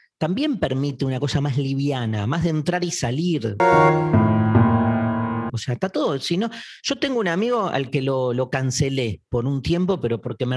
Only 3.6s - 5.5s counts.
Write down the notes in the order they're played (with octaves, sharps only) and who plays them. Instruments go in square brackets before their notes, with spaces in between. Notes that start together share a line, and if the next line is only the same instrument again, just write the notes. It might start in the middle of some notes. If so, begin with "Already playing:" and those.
Already playing: [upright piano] F3 [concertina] F#4 A#4 C#5 F5
[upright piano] D#3
A2
A#2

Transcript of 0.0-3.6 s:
también permite una cosa más liviana, más de entrar y salir.